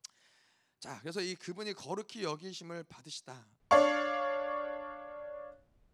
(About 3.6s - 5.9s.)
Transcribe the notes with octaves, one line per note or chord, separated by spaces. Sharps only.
D4 C#5 D5 F5 C#6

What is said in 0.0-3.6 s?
자, 그래서 이 그분이 거룩히 여기심을 받으시다.